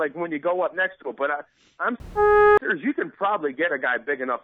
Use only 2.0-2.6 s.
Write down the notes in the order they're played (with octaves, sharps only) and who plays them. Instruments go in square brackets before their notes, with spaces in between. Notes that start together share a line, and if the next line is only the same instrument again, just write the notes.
[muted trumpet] G#4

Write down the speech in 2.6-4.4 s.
serious. You can probably get a guy big enough